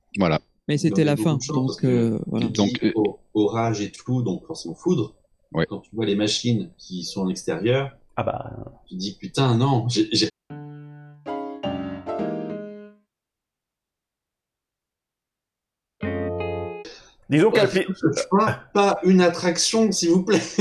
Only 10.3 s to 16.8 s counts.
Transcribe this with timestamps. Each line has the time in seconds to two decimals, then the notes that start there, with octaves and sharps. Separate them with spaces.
10.50 D3
11.26 C#4 D#4 G#4 F5 B5
11.63 C#2 F#2 D4 D5 G5 F7
12.06 D4 F4 G4 A4 D#5 E5
12.18 E3 G#3 A#3 D#4 G4
12.50 G#3
16.03 F#2 F3 G#3 C4 C#4 A4 D#5
16.40 G#4